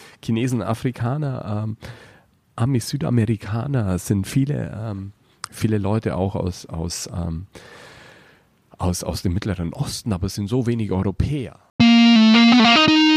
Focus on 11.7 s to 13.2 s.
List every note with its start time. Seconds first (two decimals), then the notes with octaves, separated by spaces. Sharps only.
11.80 A#3
12.16 A3
12.34 A#3
12.52 B3
12.60 A3
12.64 A#3
12.76 D#4
12.88 D#4